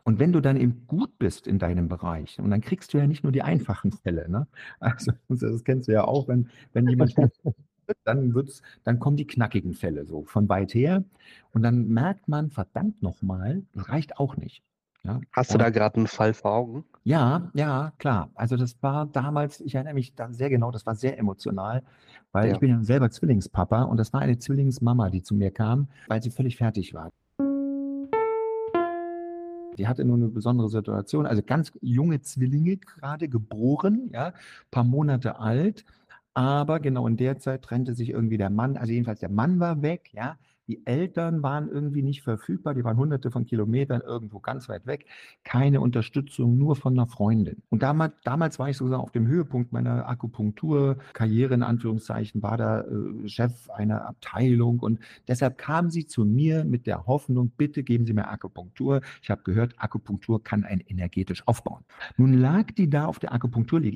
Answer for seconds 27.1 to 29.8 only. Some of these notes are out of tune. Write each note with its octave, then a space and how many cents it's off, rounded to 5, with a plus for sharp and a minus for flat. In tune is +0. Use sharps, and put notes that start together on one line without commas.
C#4 +0
A4 +20
F4 -25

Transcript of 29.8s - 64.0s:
Die hatte nur eine besondere Situation, also ganz junge Zwillinge gerade geboren, ja, paar Monate alt aber genau in der Zeit trennte sich irgendwie der Mann, also jedenfalls der Mann war weg, ja. Die Eltern waren irgendwie nicht verfügbar, die waren hunderte von Kilometern irgendwo ganz weit weg. Keine Unterstützung, nur von einer Freundin. Und damals, damals war ich sozusagen auf dem Höhepunkt meiner Akupunkturkarriere, in Anführungszeichen, war da äh, Chef einer Abteilung. Und deshalb kam sie zu mir mit der Hoffnung, bitte geben Sie mir Akupunktur. Ich habe gehört, Akupunktur kann einen energetisch aufbauen. Nun lag die da auf der Akupunkturliege.